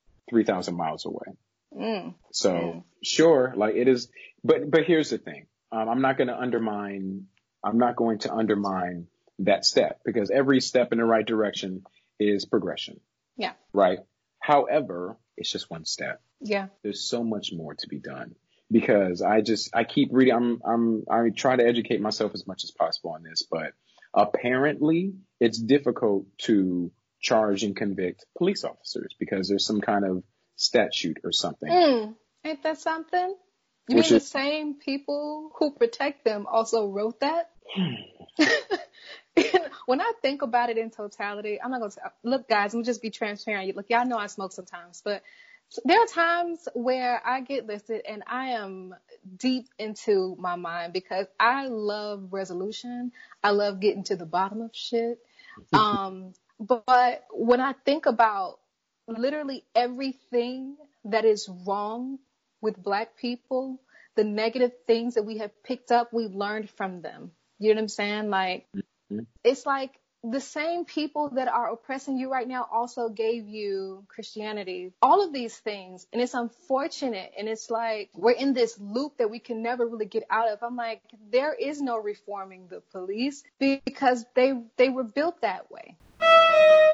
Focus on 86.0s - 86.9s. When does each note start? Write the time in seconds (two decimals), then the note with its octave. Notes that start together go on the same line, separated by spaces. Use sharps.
86.21 E5
86.52 D#5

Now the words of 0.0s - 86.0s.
3,000 miles away. Mm. So mm. sure, like it is, but, but here's the thing. Um, I'm not going to undermine, I'm not going to undermine that step because every step in the right direction is progression, Yeah. right? However, it's just one step. Yeah. there's so much more to be done because I just I keep reading. I'm I'm I try to educate myself as much as possible on this, but apparently it's difficult to charge and convict police officers because there's some kind of statute or something. Hmm. Ain't that something? You Which mean is- the same people who protect them also wrote that? when I think about it in totality, I'm not going to look, guys. Let me just be transparent. Look, y'all know I smoke sometimes, but there are times where I get listed and I am deep into my mind because I love resolution. I love getting to the bottom of shit. Um, but when I think about literally everything that is wrong with black people, the negative things that we have picked up, we've learned from them. You know what I'm saying? Like, it's like the same people that are oppressing you right now also gave you Christianity. All of these things. And it's unfortunate. And it's like we're in this loop that we can never really get out of. I'm like, there is no reforming the police because they, they were built that way.